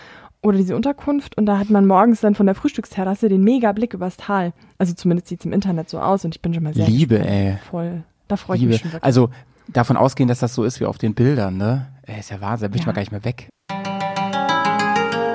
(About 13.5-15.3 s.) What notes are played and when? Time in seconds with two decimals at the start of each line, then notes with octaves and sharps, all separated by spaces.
13.69 G3
13.85 G3
14.00 G3
14.16 G3
14.33 C#4
14.49 E4
14.65 G#3
14.79 G#4
14.96 A#4
15.12 A#3